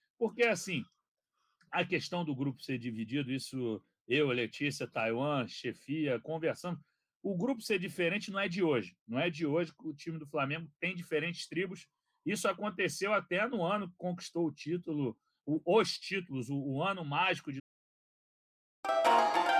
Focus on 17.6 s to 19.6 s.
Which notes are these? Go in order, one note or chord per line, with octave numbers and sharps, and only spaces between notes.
G4 E5
C3 A#3 F4 F#4
G#4
F#3 F4 A5
F5 G5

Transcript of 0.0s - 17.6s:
porque assim, a questão do grupo ser dividido, isso eu, Letícia, Taiwan, chefia, conversando. O grupo ser diferente não é de hoje. Não é de hoje que o time do Flamengo tem diferentes tribos. Isso aconteceu até no ano que conquistou o título, os títulos, o, ano mágico de